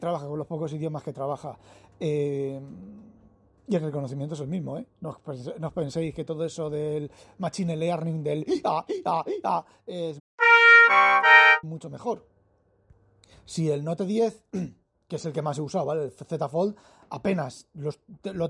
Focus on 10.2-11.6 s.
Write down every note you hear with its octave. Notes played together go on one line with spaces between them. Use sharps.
A#4
G3 C4 G5 C#6
A4 A#4 D#5 G5 A#5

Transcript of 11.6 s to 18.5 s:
mucho mejor. Si el Note 10, que es el que más he usado, ¿vale? El Z Fold, apenas lo